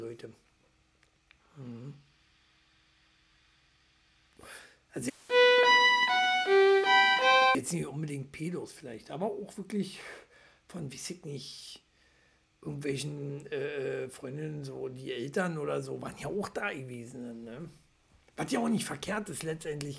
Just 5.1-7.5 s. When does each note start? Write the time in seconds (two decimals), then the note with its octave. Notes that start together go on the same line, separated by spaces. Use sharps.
5.31 B4
5.65 B5
6.10 F#5
6.48 G4
6.86 G5 B5
7.21 C5 G5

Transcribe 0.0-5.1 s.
Leute. Mhm. Also